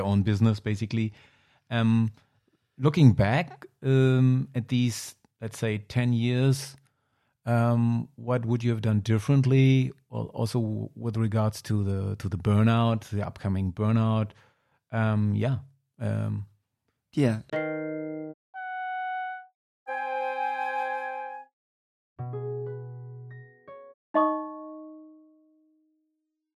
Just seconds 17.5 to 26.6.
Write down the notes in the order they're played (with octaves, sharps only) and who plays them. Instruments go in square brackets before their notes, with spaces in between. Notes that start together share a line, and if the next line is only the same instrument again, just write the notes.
[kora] D#3 [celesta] D#4 B4 C7
[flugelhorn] F#5
[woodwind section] C4 C5 G5 G#5
[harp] B2
G#4
B4
A#6
C#5
[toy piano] D#4 D#5 C#6 D#6